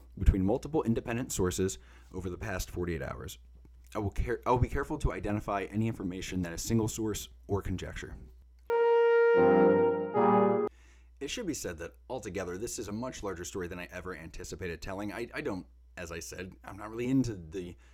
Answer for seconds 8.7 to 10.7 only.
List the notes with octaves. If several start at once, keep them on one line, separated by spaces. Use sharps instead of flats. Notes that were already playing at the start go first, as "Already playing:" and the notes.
Already playing: A#4
G2 F3 C4
A#2 G3 A#3 G#4